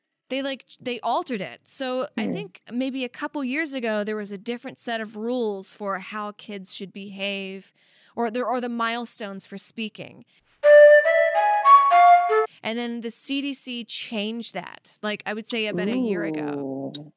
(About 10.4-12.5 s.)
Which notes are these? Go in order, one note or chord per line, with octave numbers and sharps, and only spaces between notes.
D5
E5
G#5
C#6
F5
A4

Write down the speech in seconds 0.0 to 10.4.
They like they altered it. So I Hmm. think maybe a couple years ago there was a different set of rules for how kids should behave or the or the milestones for speaking.